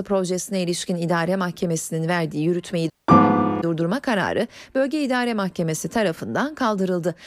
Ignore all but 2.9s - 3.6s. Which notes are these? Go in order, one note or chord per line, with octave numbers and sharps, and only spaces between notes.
G#2 F3 B3 F4 D6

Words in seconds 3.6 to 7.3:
durdurma kararı Bölge İdare Mahkemesi tarafından kaldırıldı.